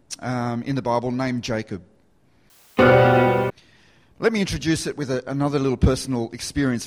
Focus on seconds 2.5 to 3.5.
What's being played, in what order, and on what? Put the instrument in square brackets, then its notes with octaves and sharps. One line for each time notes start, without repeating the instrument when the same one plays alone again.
[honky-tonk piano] B2 F6 [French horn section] G3 [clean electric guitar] B3 D5 F#5 [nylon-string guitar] F4 C5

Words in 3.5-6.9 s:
Let me introduce it with a, another little personal experience.